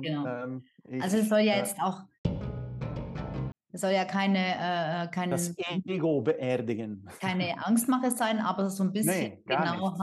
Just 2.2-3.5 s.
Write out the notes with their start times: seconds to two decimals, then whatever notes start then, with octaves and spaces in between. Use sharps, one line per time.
2.25 D#2
2.41 B1 G#3
2.81 D#1 A#2 D3
2.96 F1
3.15 G1 C2 G#2 D3
3.34 C2 C3 D#3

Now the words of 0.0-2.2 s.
Genau. Ähm, ich, also es soll ja äh, jetzt auch,